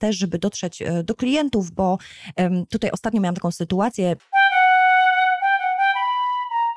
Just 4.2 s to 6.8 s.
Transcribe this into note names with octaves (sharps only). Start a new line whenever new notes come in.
G5
F#5
G5
F#5
G5
B5
A#5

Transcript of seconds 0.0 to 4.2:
też, żeby dotrzeć e, do klientów, bo tutaj ostatnio miałam taką sytuację,